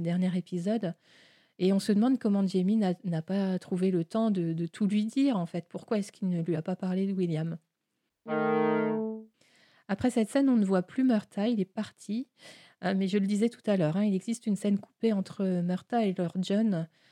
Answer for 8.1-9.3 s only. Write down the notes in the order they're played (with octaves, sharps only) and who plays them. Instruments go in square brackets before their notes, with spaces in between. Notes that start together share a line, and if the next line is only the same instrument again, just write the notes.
[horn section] D#3 [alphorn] A3